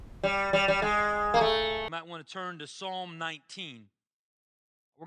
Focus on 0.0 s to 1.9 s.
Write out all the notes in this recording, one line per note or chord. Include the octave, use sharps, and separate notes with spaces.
G3
G3
G3
G#3
A#3
A3